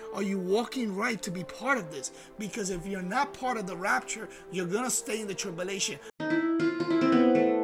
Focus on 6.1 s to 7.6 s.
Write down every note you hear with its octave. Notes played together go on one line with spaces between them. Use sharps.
D#4
E4
F4
F4
E4
C4
B3
A3